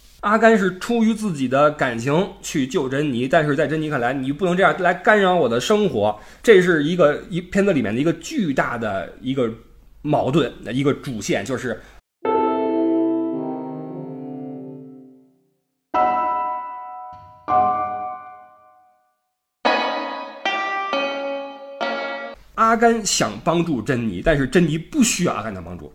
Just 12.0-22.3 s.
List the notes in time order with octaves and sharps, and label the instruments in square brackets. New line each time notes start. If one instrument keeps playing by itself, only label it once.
[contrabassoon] C3 [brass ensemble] E4 [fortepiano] A4
[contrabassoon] C3 [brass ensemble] D#3
[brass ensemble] D3 F3
[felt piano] D#5 F#5 B5 E6
D#5 F#5 C6 D6
[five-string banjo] C#4 D#4 C#5 G#5 B5
G4
C#4
A#3 C#4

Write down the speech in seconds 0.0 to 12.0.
阿甘是出于自己的感情去救珍妮，但是在珍妮看来，你不能这样来干扰我的生活。这是一个一片子里面的一个巨大的一个矛盾一个主线，就是